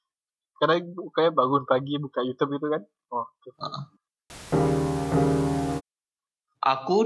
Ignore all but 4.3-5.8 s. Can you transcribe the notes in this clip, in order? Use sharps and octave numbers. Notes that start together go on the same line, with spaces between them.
D#2 C#3 G3
D#2 C#3 G3